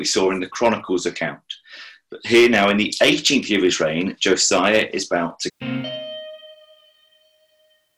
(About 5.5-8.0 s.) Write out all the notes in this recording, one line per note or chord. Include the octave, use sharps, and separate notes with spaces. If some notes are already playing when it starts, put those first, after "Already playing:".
C3 A#3 C4
D#5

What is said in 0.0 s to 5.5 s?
saw in the Chronicles account. But here now in the 18th year of his reign, Josiah is about to